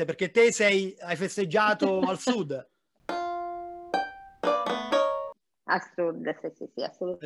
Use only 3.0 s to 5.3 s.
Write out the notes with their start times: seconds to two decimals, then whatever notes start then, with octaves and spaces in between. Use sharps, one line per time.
3.09 F4
3.94 G5
4.43 A#3 B4 D5
4.66 A3 B3
4.92 A#4 C#5 D#5